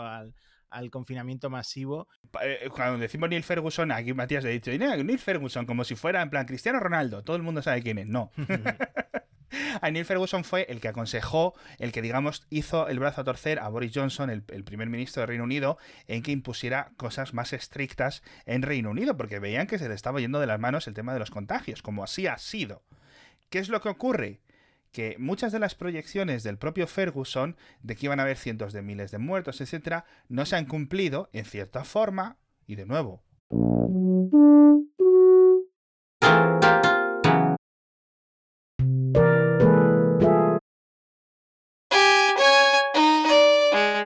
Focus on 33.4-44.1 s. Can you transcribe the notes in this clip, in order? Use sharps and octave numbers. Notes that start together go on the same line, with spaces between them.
A#1
F#3
D4
F#4
E3 A3 C4 F4 G#4 A#4
A#3 F4 G4
F4
C#3 E3 F#3 B3
C3
E3 A#4 D5
E3 G#3 A#3 G#4 A4 B4
G3 F4 G#4 A4 E5
G4 G#5
C#5 G#5
D#4
D5
G#3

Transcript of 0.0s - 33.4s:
al, confinamiento masivo. Eh, cuando decimos Neil Ferguson, aquí Matías le ha dicho, Neil Ferguson, como si fuera en plan Cristiano Ronaldo, todo el mundo sabe quién es. No. a Neil Ferguson fue el que aconsejó, el que, digamos, hizo el brazo a torcer a Boris Johnson, el, primer ministro de Reino Unido, en que impusiera cosas más estrictas en Reino Unido, porque veían que se le estaba yendo de las manos el tema de los contagios, como así ha sido. ¿Qué es lo que ocurre? que muchas de las proyecciones del propio Ferguson de que iban a haber cientos de miles de muertos, etcétera, no se han cumplido en cierta forma, y de nuevo,